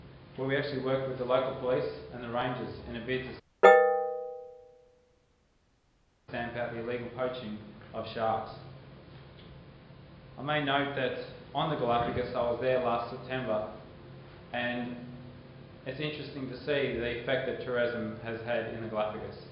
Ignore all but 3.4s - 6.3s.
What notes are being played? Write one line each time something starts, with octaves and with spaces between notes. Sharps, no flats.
A#4 B4 D#5 G5 D#6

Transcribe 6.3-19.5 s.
stamp out the illegal poaching of sharks. I may note that on the Galapagos, I was there last September, and it's interesting to see the effect that tourism has had in the Galapagos.